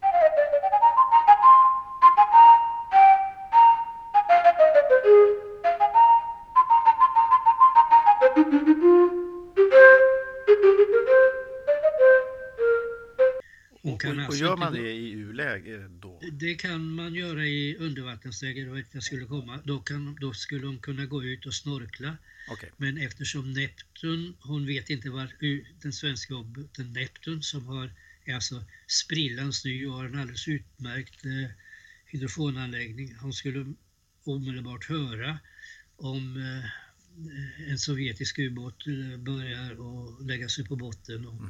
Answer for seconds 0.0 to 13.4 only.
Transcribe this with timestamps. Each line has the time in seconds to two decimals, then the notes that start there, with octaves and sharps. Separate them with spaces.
0.03 G5
0.13 F5
0.22 D#5
0.37 D5
0.52 D5
0.63 G5
0.72 G#5
0.81 A#5
0.97 C6
1.12 A#5
1.28 G#5
1.43 C6
2.02 C6
2.17 G#5
2.33 A#5
2.93 G5
3.54 A#5
4.14 G#5
4.29 F5
4.44 F5
4.59 D#5
4.75 D5
4.90 C5
5.05 G#4
5.64 F5
5.80 G#5
5.94 A#5
6.56 C6
6.70 A#5
6.86 A#5
7.00 C6
7.15 A#5
7.31 C6
7.46 A#5
7.60 C6
7.76 A#5
7.91 A#5
8.06 G#5
8.21 C5
8.36 D#4
8.51 D4
8.66 D#4
8.81 F4
9.57 G4
9.73 C5
10.48 G#4
10.62 G4
10.78 G#4
10.92 A#4
11.08 C5
11.68 D5
11.83 D#5
11.98 C5
12.59 A#4
13.19 C5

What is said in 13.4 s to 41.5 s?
Hon och, och, och alltså gör man det i U-läge då? Det kan man göra i undervattensläge, då, jag skulle komma. Då, kan, då skulle hon kunna gå ut och snorkla. Okay. Men eftersom Neptun, hon vet inte var den svenska ubåten Neptun som har alltså sprillans ny och har en alldeles utmärkt eh, hydrofonanläggning. Han skulle omedelbart höra om eh, en sovjetisk ubåt eh, börjar att lägga sig på botten och mm.